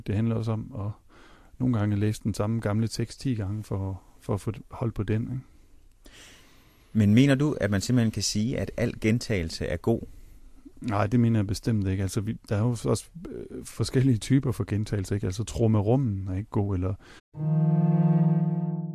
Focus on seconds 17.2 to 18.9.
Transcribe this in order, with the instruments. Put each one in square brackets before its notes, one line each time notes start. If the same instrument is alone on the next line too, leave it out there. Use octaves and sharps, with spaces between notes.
[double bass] D#3 F3